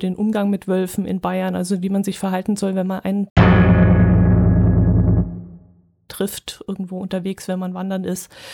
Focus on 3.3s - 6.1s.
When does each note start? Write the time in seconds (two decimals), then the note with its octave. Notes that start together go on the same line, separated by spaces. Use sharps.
3.37 A1 F2 G#2 F#3